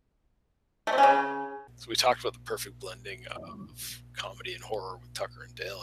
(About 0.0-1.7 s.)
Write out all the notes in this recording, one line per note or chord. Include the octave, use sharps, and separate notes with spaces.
A3
C4
C#4
C#3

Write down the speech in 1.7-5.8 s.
So we talked about the perfect blending of comedy and horror with Tucker and Dale,